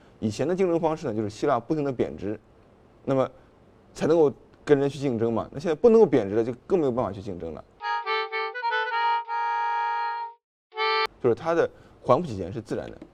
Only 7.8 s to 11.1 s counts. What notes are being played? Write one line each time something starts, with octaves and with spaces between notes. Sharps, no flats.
G#4 A#4
G4 A4
G4 A4
B4
A#4
A4 B4
B4
G#4 A#4
G#4 A#4
G4 A4